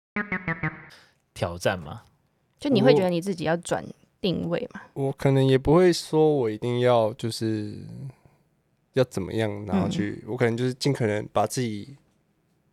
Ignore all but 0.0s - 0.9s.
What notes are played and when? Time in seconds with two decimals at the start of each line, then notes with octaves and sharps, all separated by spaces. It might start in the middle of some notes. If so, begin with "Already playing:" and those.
0.16 G#3
0.32 F#3
0.48 E3
0.63 D#3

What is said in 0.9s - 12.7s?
挑战吗？就你会觉得你自己要转？定位嘛，我可能也不会说我一定要就是要怎么样，然后去，嗯、我可能就是尽可能把自己